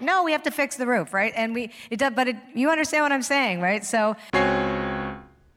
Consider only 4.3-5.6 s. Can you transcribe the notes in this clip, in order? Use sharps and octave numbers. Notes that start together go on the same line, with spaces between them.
C#2 C4 F#4 C#5 G#5 C7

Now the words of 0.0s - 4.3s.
No, we have to fix the roof, right? And we, it does, but it, you understand what I'm saying, right? So